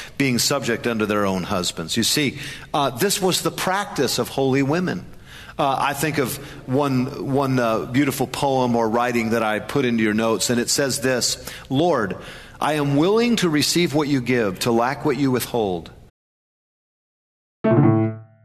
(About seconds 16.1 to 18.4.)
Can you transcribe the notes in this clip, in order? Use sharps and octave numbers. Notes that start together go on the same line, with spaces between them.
A3
A#2
D3
A2